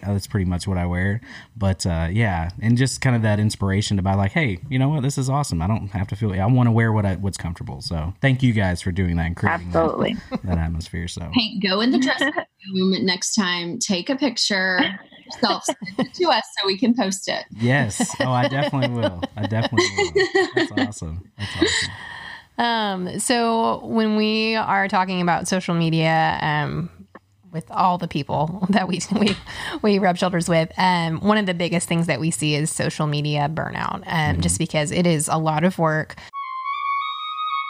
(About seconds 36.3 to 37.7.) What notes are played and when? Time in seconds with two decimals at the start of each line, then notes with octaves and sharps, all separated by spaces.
36.33 C#6
36.43 C6
36.63 C#6
36.73 D6
36.82 C#6
37.01 D#6
37.50 C#6